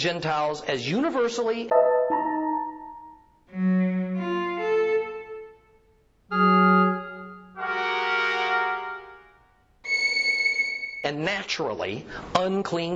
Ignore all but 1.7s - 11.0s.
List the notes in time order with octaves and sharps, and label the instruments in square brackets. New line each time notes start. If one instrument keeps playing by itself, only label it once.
[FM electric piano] B4 D#5 E5 A5
D#4 A5 A#5
[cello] F#3
F4
A4
[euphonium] F#3 [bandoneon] G#4 F6
[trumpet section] G#3 F#4 G4 A#4 F5 F#5
[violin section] C#7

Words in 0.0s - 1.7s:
Gentiles as universally